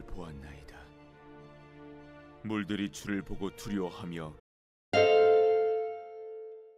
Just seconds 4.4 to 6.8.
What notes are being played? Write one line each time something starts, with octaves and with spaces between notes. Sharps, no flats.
A4 C5 D#5 F5